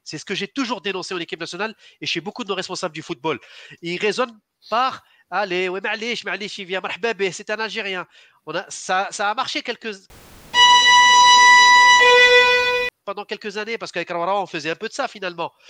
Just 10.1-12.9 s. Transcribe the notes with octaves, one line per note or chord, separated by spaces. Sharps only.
B5
B4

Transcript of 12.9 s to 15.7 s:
pendant quelques années parce qu'avec Rawara, on faisait un peu de ça finalement.